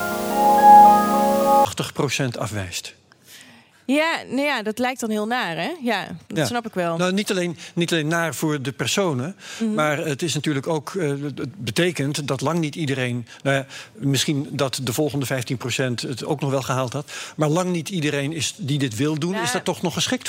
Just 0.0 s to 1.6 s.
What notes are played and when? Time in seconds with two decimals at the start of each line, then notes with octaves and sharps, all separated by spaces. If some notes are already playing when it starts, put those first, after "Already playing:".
Already playing: G#2 F3 F5
0.11 A#3
0.30 C#4 A#5
0.43 F3 A#5
0.57 G#5
0.67 G#2
0.84 F3 D#5
1.04 C#3
1.13 C#5
1.23 A#3
1.40 C#4 D#5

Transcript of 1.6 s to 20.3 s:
85% afwijst. Ja, nou ja, dat lijkt dan heel naar, hè? Ja, dat Ja. snap ik wel. Nou, niet alleen, niet alleen naar voor de personen, Mhm. maar het is natuurlijk ook. eh, het betekent dat lang niet iedereen. Nou ja, misschien dat de volgende 15% het ook nog wel gehaald had. Maar lang niet iedereen is, die dit wil doen, Nou, is daar toch nog geschikt